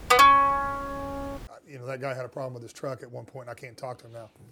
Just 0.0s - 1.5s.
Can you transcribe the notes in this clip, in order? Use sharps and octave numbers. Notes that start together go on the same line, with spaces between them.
B3
C#4